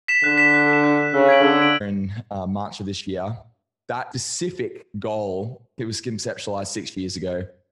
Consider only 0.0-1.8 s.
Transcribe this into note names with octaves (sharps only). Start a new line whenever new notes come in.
B6 E7
D3 F#6
B6 E7
F#6
B6 E7
F#6
B6 E7
C#3 E6
G#6 B6 D7 F#7
D3 E6
G#6 B6 D7 F#7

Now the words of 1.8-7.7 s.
in uh, March of this year, that specific goal, it was conceptualized six years ago.